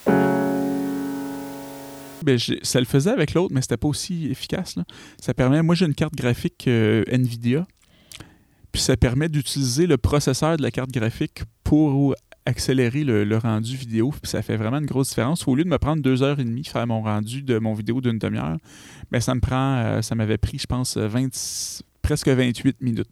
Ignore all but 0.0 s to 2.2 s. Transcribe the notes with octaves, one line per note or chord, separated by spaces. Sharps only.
C#3 F#3 A3 C#4